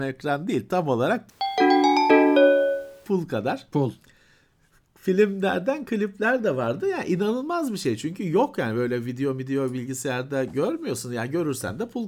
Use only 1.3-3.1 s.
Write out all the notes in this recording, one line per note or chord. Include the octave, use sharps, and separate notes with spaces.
G5
D4 F#4 A4 F#5
G5
G#5
A5
D4 F#4 A4 D#5
C#5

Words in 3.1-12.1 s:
pul kadar. Pul. Filmlerden klipler de vardı. Yani inanılmaz bir şey. Çünkü yok yani böyle video video bilgisayarda görmüyorsun. Yani görürsen de pul